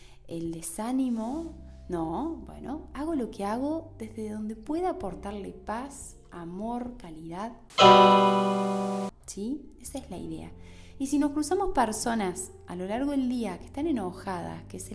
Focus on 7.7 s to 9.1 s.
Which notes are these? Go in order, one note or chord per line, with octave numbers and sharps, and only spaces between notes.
B2 G3 B4 E5 C6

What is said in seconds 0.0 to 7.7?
el desánimo. No, bueno, hago lo que hago desde donde pueda aportarle paz, amor, calidad,